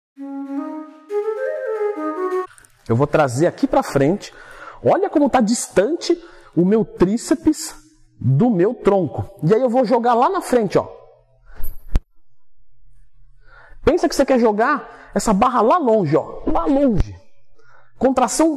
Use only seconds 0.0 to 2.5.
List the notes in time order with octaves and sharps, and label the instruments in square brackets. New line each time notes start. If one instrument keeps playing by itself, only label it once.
[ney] C#4
C#4
D#4
G#4
A4
C5
D#5
C5
A4
G#4
D#4
F#4
F#4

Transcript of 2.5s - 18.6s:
Eu vou trazer aqui para frente. Olha como está distante o meu tríceps do meu tronco. E aí eu vou jogar lá na frente, ó. Pensa que você quer jogar essa barra lá longe, ó, lá longe. Contração